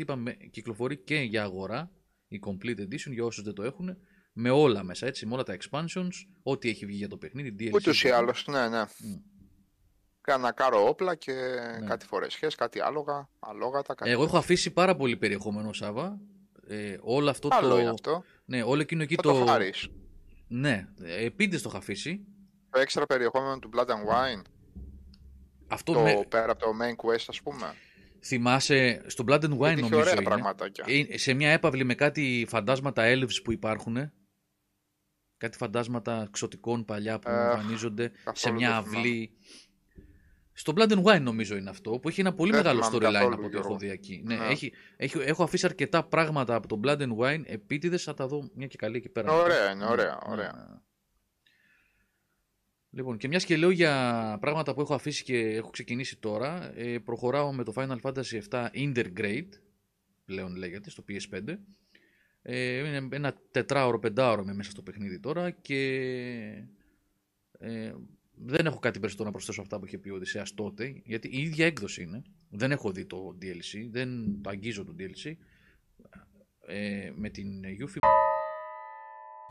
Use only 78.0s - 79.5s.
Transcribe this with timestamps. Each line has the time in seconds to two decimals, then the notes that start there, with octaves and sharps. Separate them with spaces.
78.03 C#5 D#5 A5 B5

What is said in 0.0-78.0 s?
είπαμε κυκλοφορεί και για αγορά, η Complete Edition για όσους δεν το έχουν, με όλα μέσα, έτσι, με όλα τα expansions, ό,τι έχει βγει για το παιχνίδι, DLC. Ούτως ή άλλως, ναι, ναι. Μμ. Κάνα κάρο όπλα και Ναι. κάτι φορεσιές, κάτι άλογα, αλόγατα, κάτι... Εγώ έχω αφήσει πάρα πολύ περιεχόμενο, Σάβα. Ε, όλο αυτό Άλλο το. είναι αυτό. Ναι, όλο εκείνο εκεί Θα το. το χάρεις. Ναι, επίτηδες το έχω αφήσει. Το έξτρα περιεχόμενο του Blood and Wine, Αυτό το με... πέρα από το main quest, ας πούμε. Θυμάσαι στο Blood and Wine Γιατί είχε νομίζω ωραία είναι. πραγματάκια. Ε, σε μια έπαυλη με κάτι φαντάσματα elves που υπάρχουν. Κάτι φαντάσματα ξωτικών παλιά που Ε, εμφανίζονται σε καθόλου μια δεν θυμάμαι. αυλή. Στο Blood and Wine νομίζω είναι αυτό, που έχει ένα πολύ Δεν μεγάλο θυμάμαι storyline καθόλου, από ό,τι έχω Γιώργο. δει εκεί. Ναι, Ναι. έχει, έχει, έχω αφήσει αρκετά πράγματα από το Blood and Wine, επίτηδες θα τα δω μια και καλή εκεί πέρα. Ωραία είναι, Ναι, ωραία, ναι, ωραία. Ναι. Λοιπόν, και μιας και λέω για πράγματα που έχω αφήσει και έχω ξεκινήσει τώρα, ε, προχωράω με το Final Fantasy VII Intergrade, πλέον λέγεται, στο PS5. Ε, είναι ένα τετράωρο, πεντάωρο με μέσα στο παιχνίδι τώρα και ε, δεν έχω κάτι περισσότερο να προσθέσω αυτά που είχε πει ο Οδυσσέας τότε, γιατί η ίδια έκδοση είναι. Δεν έχω δει το DLC, δεν το αγγίζω το DLC. ε, με την Yuffie